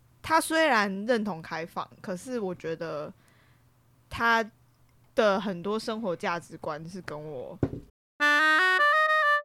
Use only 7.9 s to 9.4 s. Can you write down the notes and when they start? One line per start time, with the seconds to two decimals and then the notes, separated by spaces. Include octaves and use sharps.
8.21 D4
8.40 D#4
8.59 F#4
8.79 D5
8.94 D#5
9.08 D#5
9.23 D5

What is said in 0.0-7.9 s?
他虽然认同开放，可是我觉得他的很多生活价值观是跟我